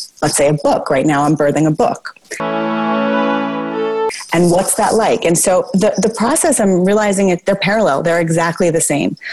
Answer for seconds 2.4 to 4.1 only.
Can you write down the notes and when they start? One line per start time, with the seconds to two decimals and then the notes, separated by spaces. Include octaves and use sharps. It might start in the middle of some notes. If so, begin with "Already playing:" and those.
Already playing: E3 A3 C#4 E4
3.09 B4
3.69 A4